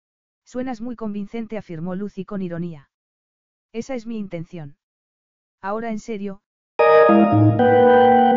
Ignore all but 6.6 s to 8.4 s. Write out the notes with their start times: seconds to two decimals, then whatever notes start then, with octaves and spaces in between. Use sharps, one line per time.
6.79 A#4 D5 D#5 G#5 A#5 D#6
7.09 G#3 E4 F5
7.32 A2 D#4
7.59 A#3 B4 F#5 G5